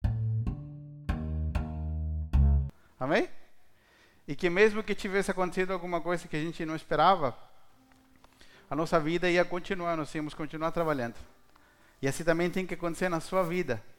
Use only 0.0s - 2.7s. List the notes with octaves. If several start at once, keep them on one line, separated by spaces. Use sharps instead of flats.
A2
D3
D#2
D#2
C#2